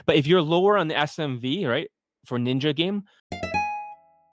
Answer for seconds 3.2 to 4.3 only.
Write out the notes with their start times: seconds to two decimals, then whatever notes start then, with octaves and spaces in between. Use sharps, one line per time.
3.32 F5
3.43 E5
3.54 G#5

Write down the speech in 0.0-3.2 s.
But if you're lower on the SMV, right, for ninja game,